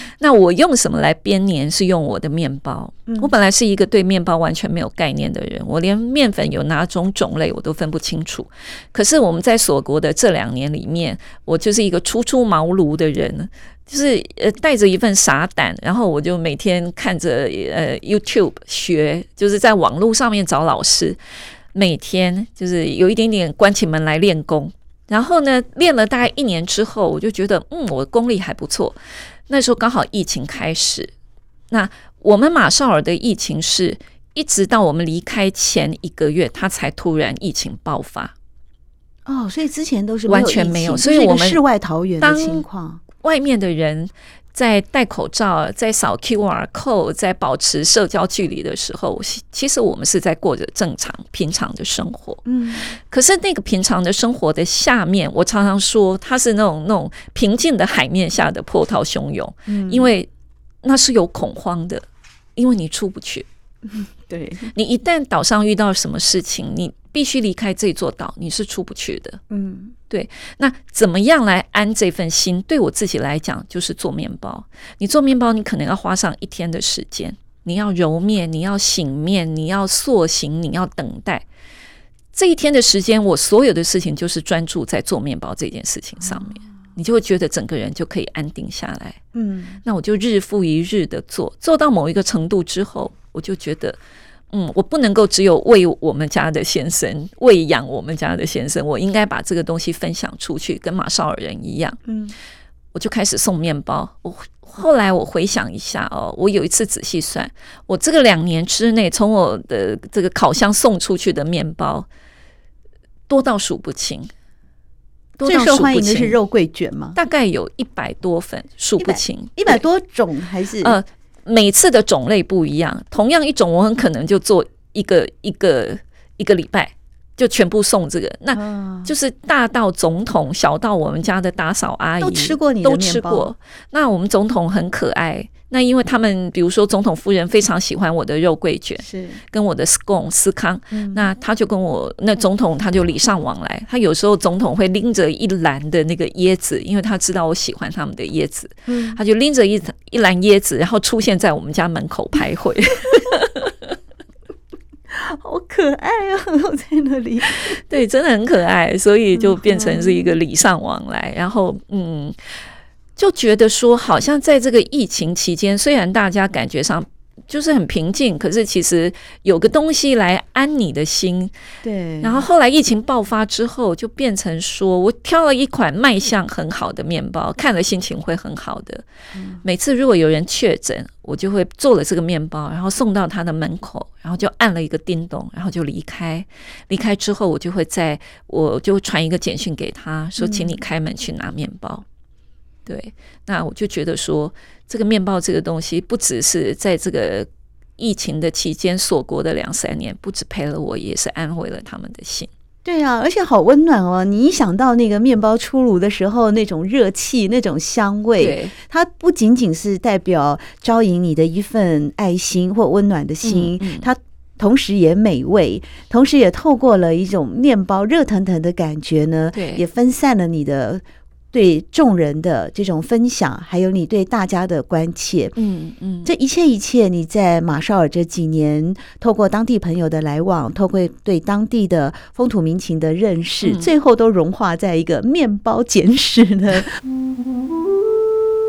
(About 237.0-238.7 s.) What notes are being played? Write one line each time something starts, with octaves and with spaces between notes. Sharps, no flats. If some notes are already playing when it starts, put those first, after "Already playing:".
C4
B3
C4
B3
C4
E4
G4
A4